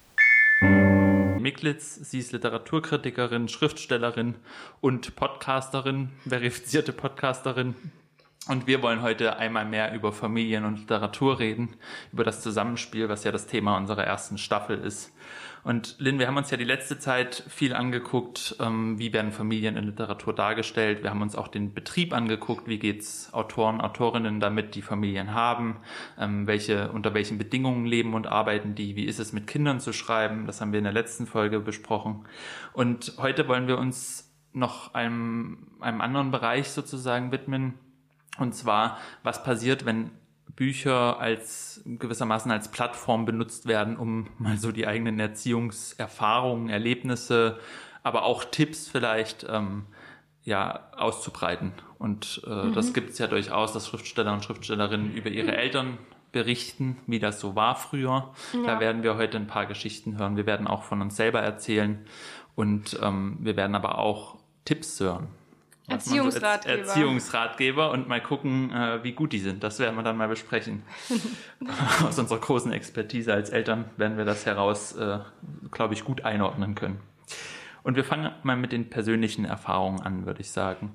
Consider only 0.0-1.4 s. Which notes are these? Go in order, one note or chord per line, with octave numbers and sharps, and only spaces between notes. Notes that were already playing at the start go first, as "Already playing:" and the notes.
A6 C7 C#7
G2 C#4 D4